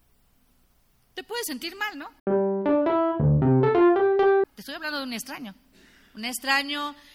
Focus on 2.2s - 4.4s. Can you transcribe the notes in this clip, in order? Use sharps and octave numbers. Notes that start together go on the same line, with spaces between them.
G3
D4
E4
D2
C3
A4
F4
G4
G4